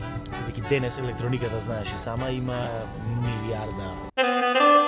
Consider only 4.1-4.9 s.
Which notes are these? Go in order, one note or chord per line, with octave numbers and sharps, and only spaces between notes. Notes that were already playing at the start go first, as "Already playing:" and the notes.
C4
B3
B3
C4
D4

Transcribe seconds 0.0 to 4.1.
дека денес електрониката знаеш и сама има милиарда